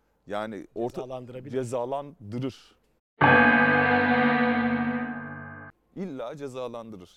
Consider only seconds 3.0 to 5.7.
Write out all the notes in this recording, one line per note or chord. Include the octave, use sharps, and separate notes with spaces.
G1 A#3 B3 G#5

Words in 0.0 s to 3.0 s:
yani orta cezalandırır.